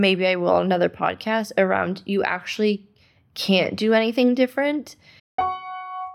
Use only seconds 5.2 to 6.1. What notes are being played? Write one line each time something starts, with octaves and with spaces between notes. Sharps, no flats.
F#5 C#6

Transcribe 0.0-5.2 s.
maybe I will on another podcast around you actually can't do anything different.